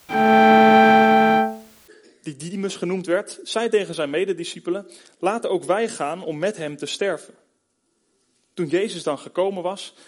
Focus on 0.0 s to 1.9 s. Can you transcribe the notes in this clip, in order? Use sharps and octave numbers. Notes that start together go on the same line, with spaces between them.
A3 G5